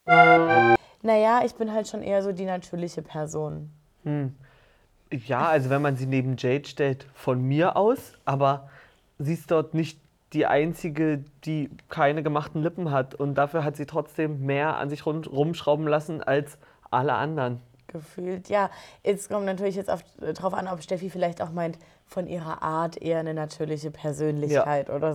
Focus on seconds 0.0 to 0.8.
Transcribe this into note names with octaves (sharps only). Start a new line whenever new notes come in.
E3 F5
A#2 G5